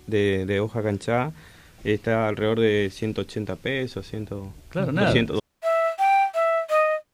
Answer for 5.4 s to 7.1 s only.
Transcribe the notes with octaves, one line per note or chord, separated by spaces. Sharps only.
E5
G5
E5
D#5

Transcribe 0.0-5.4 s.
de- de hoja canchada. Está alrededor de 180 pesos, 100, Claro, nada. 200,